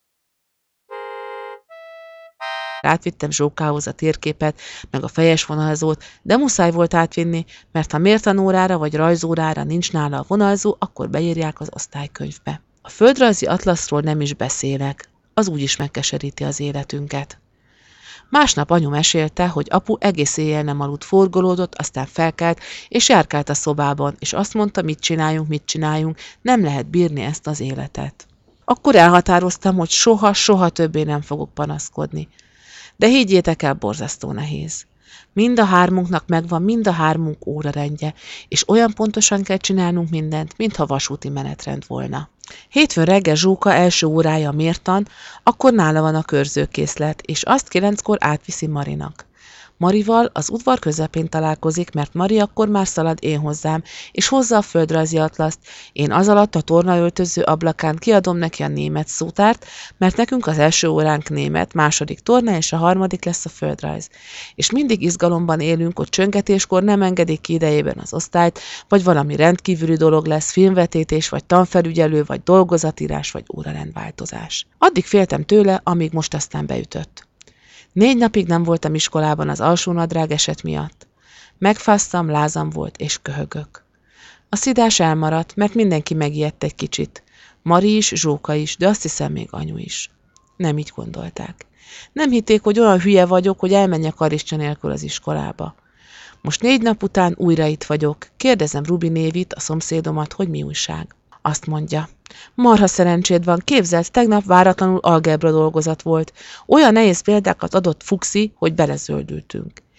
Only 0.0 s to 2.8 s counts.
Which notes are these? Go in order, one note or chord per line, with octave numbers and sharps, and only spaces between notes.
G#4 A#4 C5
E5
E5 G5 A#5 C6 D#6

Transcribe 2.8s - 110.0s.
átvittem Zsókához a térképet, meg a fejes vonalzót, de muszáj volt átvinni, mert ha mértanórára vagy rajzórára nincs nála a vonalzó, akkor beírják az osztálykönyvbe. A földrajzi atlaszról nem is beszélek, az úgyis megkeseríti az életünket. Másnap anyu mesélte, hogy apu egész éjjel nem aludt, forgolódott, aztán felkelt, és járkált a szobában, és azt mondta, mit csináljunk, mit csináljunk, nem lehet bírni ezt az életet. Akkor elhatároztam, hogy soha, soha többé nem fogok panaszkodni. De higgyétek el, borzasztó nehéz. Mind a hármunknak megvan mind a hármunk órarendje, és olyan pontosan kell csinálnunk mindent, mintha vasúti menetrend volna. Hétfőn reggel Zsóka első órája mértan, akkor nála van a körzőkészlet, és azt kilenckor átviszi Marinak. Marival az udvar közepén találkozik, mert Mari akkor már szalad én hozzám, és hozza a földrajzi atlaszt. Én az alatt a tornaöltöző ablakán kiadom neki a német szótárt, mert nekünk az első óránk német, második torna és a harmadik lesz a földrajz. És mindig izgalomban élünk, hogy csöngetéskor nem engedik ki idejében az osztályt, vagy valami rendkívüli dolog lesz, filmvetítés, vagy tanfelügyelő, vagy dolgozatírás, vagy órarendváltozás. Addig féltem tőle, amíg most aztán beütött. Négy napig nem voltam iskolában az alsó nadrág eset miatt. Megfáztam, lázam volt, és köhögök. A szidás elmaradt, mert mindenki megijedt egy kicsit. Mari is, Zsóka is, de azt hiszem még anyu is. Nem így gondolták. Nem hitték, hogy olyan hülye vagyok, hogy elmenjek karistja nélkül az iskolába. Most négy nap után újra itt vagyok. Kérdezem Rubi névit, a szomszédomat, hogy mi újság. Azt mondja. Marha szerencséd van, képzeld, tegnap váratlanul algebra dolgozat volt. Olyan nehéz példákat adott Fuxi, hogy belezöldültünk.